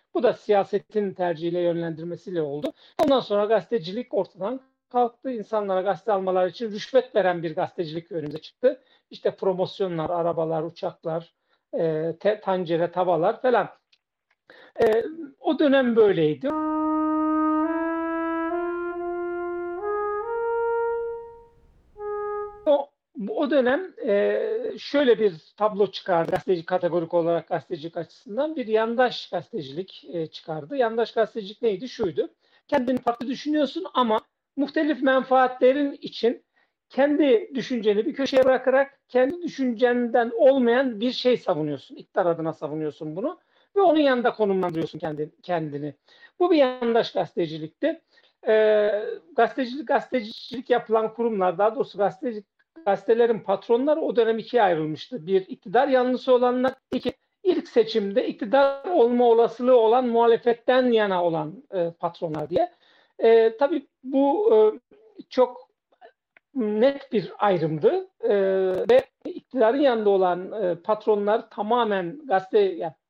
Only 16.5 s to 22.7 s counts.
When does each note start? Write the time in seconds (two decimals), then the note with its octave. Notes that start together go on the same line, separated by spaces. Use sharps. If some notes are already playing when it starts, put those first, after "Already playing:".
Already playing: D#4
17.64 E4
18.50 F4
18.93 F4
19.80 G#4
20.23 A#4
21.98 G#4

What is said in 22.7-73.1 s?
O, o dönem e, şöyle bir tablo çıkardı gazeteci kategorik olarak gazetecilik açısından bir yandaş gazetecilik e, çıkardı. Yandaş gazetecilik neydi? Şuydu. Kendini farklı düşünüyorsun ama muhtelif menfaatlerin için kendi düşünceni bir köşeye bırakarak kendi düşüncenden olmayan bir şey savunuyorsun. İktidar adına savunuyorsun bunu ve onun yanında konumlandırıyorsun kendi, kendini. Bu bir yandaş gazetecilikti. Ee, gazetecilik, gazetecilik yapılan kurumlar, daha doğrusu gazetecilik, gazetelerin patronları o dönem ikiye ayrılmıştı. Bir, iktidar yanlısı olanlar, iki, ilk seçimde iktidar olma olasılığı olan muhalefetten yana olan e, patronlar diye. E, tabii bu e, çok net bir ayrımdı e, ve iktidarın yanında olan e, patronlar tamamen gazete yani